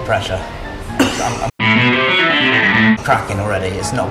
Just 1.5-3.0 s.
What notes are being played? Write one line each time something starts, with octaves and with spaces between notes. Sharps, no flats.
A2
B2
C3
F#3
E3
D3
C3
A2
G2
A2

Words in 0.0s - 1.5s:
the pressure. I'm,